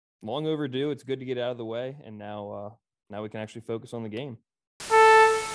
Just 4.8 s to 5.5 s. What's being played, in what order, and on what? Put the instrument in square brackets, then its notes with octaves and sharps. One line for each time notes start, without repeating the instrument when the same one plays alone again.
[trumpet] A4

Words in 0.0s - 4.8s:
long overdue. It's good to get out of the way, and now uh, now we can actually focus on the game.